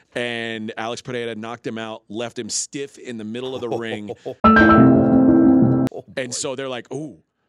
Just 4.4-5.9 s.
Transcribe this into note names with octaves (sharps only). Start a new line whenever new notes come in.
A3 E6
E4 G6
E6
C3
C4
C4
E4
C4
C3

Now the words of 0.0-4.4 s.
And Alex Pereira knocked him out, left him stiff in the middle of the ring,